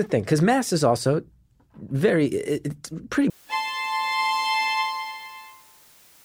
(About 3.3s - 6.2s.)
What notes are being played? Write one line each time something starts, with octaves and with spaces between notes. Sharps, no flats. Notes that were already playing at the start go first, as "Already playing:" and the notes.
A5 C6